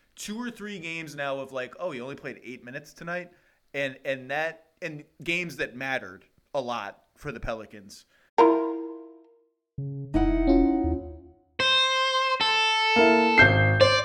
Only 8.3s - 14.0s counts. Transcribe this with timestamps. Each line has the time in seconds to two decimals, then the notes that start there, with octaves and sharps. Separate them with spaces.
8.38 E4 F4 A#4
9.78 C#3
10.14 E1 D#4 E4 F#5
10.47 C#4 F4
10.84 D#2
11.60 C5
12.41 A4
12.96 A#3 E4
13.38 G#1 G6 C7
13.81 C5 D5